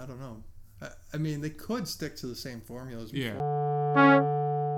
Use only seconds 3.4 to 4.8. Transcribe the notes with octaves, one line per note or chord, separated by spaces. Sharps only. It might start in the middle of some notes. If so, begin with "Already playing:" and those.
Already playing: D3
C#4